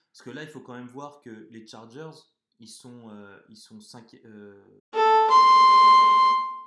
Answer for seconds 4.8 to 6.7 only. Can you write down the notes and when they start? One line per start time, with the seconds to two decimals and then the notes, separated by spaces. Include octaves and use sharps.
4.94 A4
5.30 C6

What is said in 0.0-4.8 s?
Parce que là, il faut quand même voir que les Chargers, ils sont, euh, ils sont cinqui- euh,